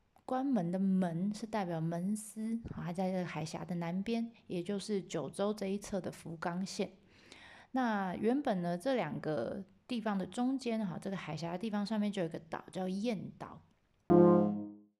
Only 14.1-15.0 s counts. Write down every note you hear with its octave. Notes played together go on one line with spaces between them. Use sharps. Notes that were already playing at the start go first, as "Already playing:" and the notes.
Already playing: G#2 F3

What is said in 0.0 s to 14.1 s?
关门的门是代表门司，还在这个海峡的南边，也就是九州这一侧的福冈县。那原本呢，这两个地方的中间哈，这个海峡的地方上面就有一个岛叫燕岛。